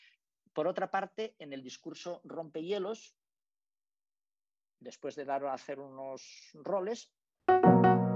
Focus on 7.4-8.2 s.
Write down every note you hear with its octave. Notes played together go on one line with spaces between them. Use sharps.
F#4
B2 F#3 A#3 F#4
F#4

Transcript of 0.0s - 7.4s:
Por otra parte, en el discurso rompehielos, después de dar a hacer unos roles,